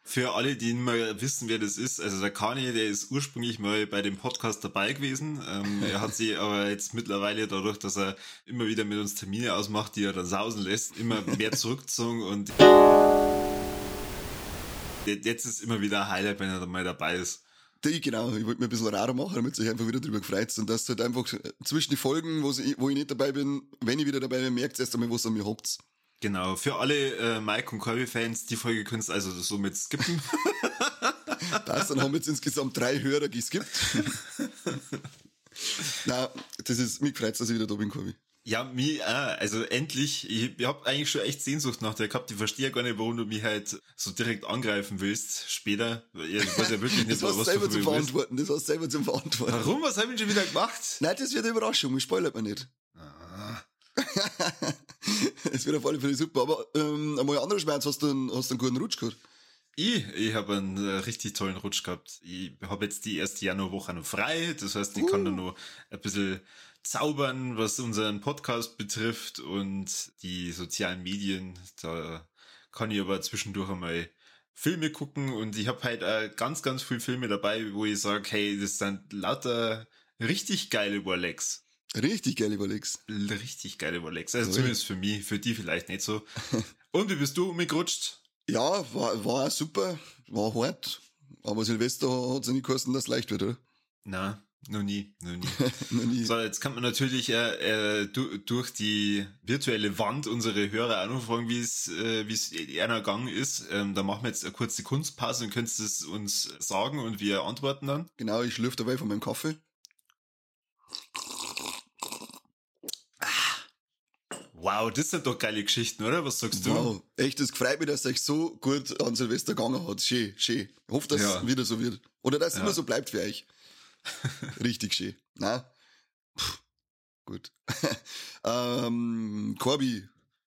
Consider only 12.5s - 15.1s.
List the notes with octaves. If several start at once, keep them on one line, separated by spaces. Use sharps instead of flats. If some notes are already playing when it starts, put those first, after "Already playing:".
G#3 D4 F#4 D#5